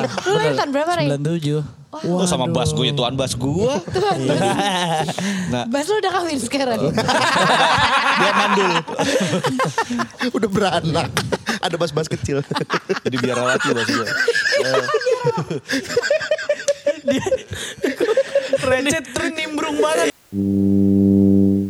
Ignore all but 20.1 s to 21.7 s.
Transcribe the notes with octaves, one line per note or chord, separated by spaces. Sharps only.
G2